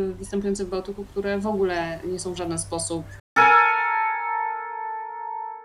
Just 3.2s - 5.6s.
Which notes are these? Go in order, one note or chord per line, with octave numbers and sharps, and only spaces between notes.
A4 A#4 G#5